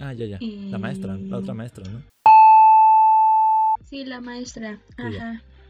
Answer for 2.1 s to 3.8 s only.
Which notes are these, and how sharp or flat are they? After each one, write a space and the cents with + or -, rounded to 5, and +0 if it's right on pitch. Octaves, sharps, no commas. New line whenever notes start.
A5 -5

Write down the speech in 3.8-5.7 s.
Sí, la maestra. Sí, ya. Ajá.